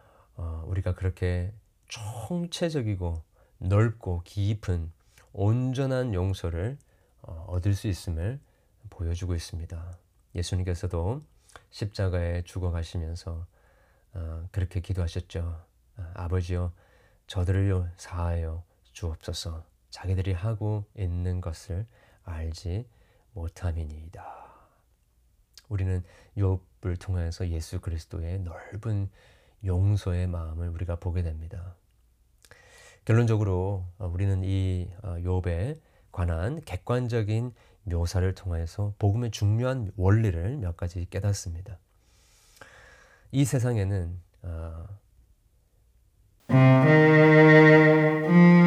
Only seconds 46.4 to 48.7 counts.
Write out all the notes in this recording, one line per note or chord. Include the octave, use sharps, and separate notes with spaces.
C3
D#3
F3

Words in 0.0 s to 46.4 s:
어, 우리가 그렇게 총체적이고 넓고 깊은 온전한 용서를 어, 얻을 수 있음을 보여주고 있습니다. 예수님께서도 십자가에 죽어가시면서 어, 그렇게 기도하셨죠. 아버지여, 저들을 사하여 주옵소서. 자기들이 하고 있는 것을 알지 못함이니이다. 우리는 욥을 통해서 예수 그리스도의 넓은 용서의 마음을 우리가 보게 됩니다. 결론적으로 어, 우리는 이 어, 욥에 관한 객관적인 묘사를 통해서 복음의 중요한 원리를 몇 가지 깨닫습니다. 이 세상에는 어,